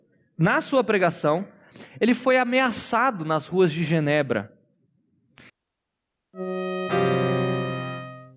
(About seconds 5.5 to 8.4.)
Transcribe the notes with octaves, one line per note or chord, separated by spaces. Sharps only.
F#3 D#5
G2 C3 F3 F#3 G4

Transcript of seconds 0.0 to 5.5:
na sua pregação. Ele foi ameaçado nas ruas de Genebra.